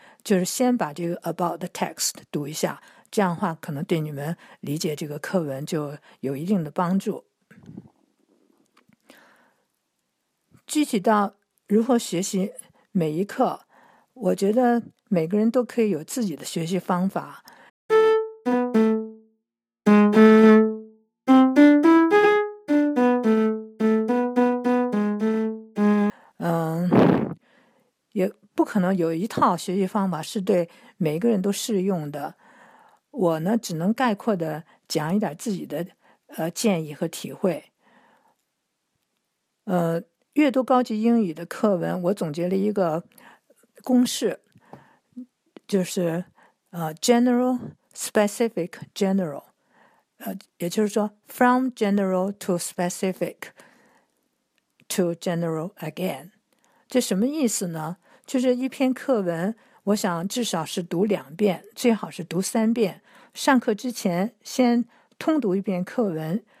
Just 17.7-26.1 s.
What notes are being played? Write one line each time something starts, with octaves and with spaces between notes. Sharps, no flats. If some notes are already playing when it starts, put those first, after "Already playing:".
A4
B3
A3
G#3
A3
C4
D4
E4
G#4
D4
B3
A3
A3
B3
B3
B3
G#3
A3
G#3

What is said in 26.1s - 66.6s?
嗯，也。不可能有一套学习方法是对每个人都适用的。我呢，只能概括的讲一点自己的呃建议和体会。呃，阅读高级英语的课文，我总结了一个公式，就是 呃，general、specific、general，呃，也就是说，from general to specific to general again，这什么意思呢？就是一篇课文，我想至少是读两遍，最好是读三遍。上课之前先通读一遍课文，